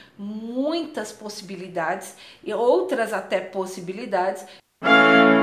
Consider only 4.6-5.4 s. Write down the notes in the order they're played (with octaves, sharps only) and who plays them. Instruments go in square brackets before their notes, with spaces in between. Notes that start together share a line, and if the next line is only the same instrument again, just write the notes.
[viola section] E3 A3 C#4 F5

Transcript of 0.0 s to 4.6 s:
muitas possibilidades e outras até possibilidades